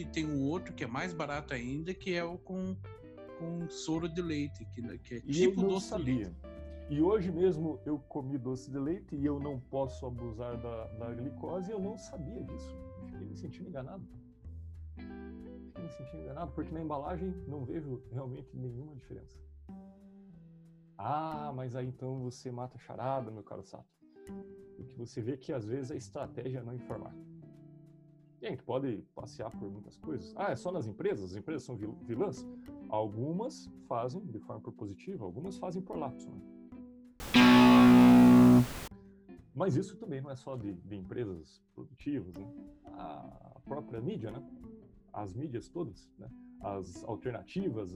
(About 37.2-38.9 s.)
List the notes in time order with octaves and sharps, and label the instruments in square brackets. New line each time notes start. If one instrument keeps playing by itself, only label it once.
[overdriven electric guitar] B1 B2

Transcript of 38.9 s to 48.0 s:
Mas isso também não é só de, de empresas produtivas. Né? A própria mídia, né? as mídias todas, né? as alternativas,